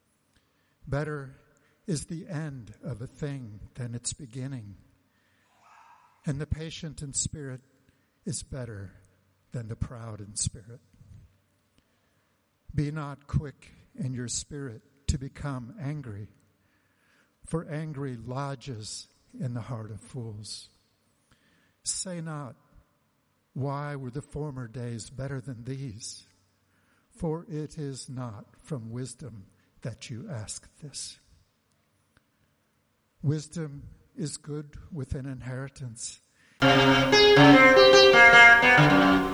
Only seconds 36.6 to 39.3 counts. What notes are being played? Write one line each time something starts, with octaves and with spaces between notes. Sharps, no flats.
C3
C3
G#4
C#3
C4
G4
G4
A#3
A#3
B3
D3
F#2